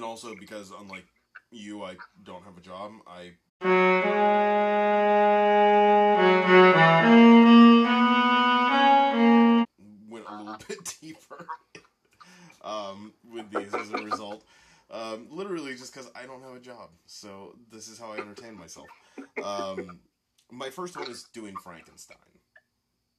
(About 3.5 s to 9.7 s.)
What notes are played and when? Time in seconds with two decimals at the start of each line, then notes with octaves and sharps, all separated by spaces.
3.63 F#3
4.06 G#3
6.17 F#3
6.45 F#3
6.74 E3
7.02 A#3
7.45 A#3
7.87 B3
8.72 C#4
9.14 A#3